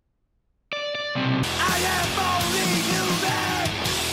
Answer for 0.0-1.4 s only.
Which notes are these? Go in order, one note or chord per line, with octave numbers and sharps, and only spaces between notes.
D5
D5
B1 C3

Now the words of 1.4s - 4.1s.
I am only human.